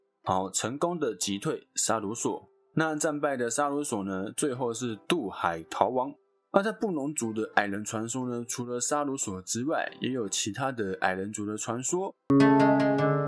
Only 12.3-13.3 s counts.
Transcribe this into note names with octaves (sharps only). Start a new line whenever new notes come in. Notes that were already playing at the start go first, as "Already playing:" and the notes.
Already playing: C#3
A3
G#3
G#3
D3